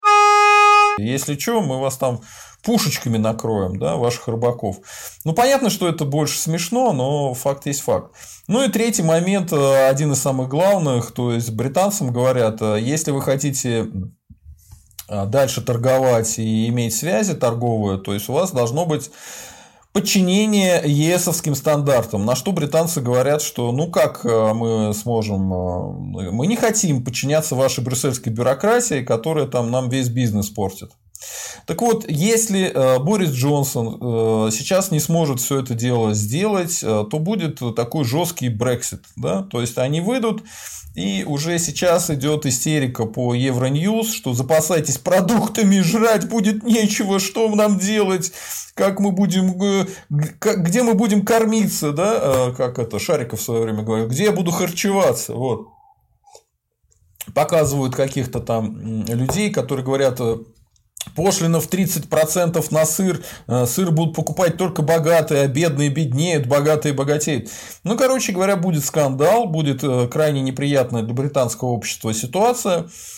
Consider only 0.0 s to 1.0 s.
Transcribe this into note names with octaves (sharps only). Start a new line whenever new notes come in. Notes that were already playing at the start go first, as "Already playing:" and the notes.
G#4 D#6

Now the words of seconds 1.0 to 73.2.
Если что, мы вас там пушечками накроем, да, ваших рыбаков. Ну, понятно, что это больше смешно, но факт есть факт. Ну и третий момент, э, один из самых главных, то есть британцам говорят, если вы хотите дальше торговать и иметь связи торговые, то есть у вас должно быть подчинение ЕСовским стандартам. На что британцы говорят, что ну как э, мы сможем, э, мы не хотим подчиняться вашей брюссельской бюрократии, которая там нам весь бизнес портит. Так вот, если э, Борис Джонсон сейчас не сможет все это дело сделать, то будет такой жесткий Брексит. Да? То есть они выйдут, и уже сейчас идет истерика по Евроньюз, что запасайтесь продуктами, жрать будет нечего, что нам делать, как мы будем, э, где мы будем кормиться, да, э, как это Шариков в свое время говорил, где я буду харчеваться, вот. Показывают каких-то там людей, которые говорят, э, Пошлина в 30% на сыр. Э, сыр будут покупать только богатые, а бедные беднеют, богатые богатеют. Ну, короче говоря, будет скандал, будет э, крайне неприятная для британского общества ситуация.